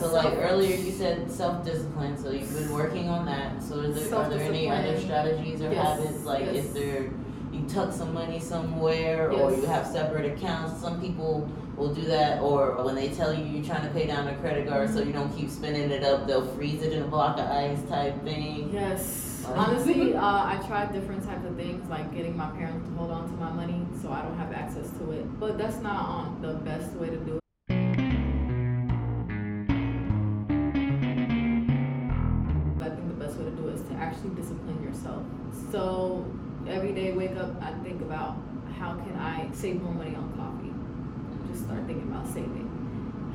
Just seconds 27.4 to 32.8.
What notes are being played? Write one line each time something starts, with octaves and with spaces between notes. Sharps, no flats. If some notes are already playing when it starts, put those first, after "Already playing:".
B2 F#3
C4
C#2 B3
B2
A#1
G#2
A#1 C#4
G#2
D2 D4
C#4
C#3
B3
B3
D2 A#3
C#3 B3
E1
D#2 D3